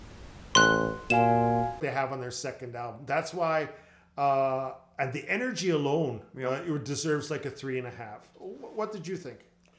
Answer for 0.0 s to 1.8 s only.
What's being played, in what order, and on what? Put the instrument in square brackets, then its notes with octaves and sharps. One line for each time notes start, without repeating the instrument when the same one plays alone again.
[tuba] A1 [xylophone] C6 F#6
[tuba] A#2 [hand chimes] F#4 F5 G#5 [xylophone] E7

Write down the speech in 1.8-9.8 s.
they have on their second album. That's why, uh, and the energy alone, Yeah. uh, it deserves like a three and a half. What did you think?